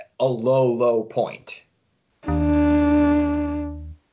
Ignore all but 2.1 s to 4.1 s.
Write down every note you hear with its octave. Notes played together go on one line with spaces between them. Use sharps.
D#2 D4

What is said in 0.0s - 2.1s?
a low, low point.